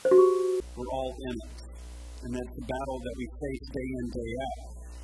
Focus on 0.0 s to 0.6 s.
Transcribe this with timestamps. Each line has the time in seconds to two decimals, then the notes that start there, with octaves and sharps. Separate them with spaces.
0.05 C5
0.11 F#4
0.18 G4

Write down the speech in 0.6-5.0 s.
We're all in it. And that's the battle that we face day in, day out.